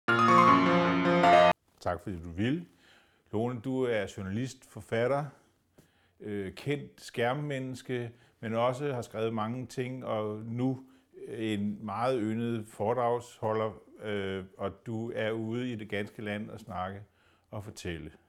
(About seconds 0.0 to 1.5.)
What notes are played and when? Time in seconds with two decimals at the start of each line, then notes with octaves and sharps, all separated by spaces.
0.08 A#2 F6
0.19 D#6
0.28 F3 C#6
0.38 C6
0.48 F#2
0.66 F3
0.85 F#2
1.05 F3
1.23 F2 F5
1.33 D#5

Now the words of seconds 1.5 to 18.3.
Tak fordi du vil. Lone, du er journalist, forfatter, øh, kendt skærmmenneske, men også har skrevet mange ting, og nu en meget yndet foredragsholder, øh, og du er ude i det ganske land og snakke og fortælle.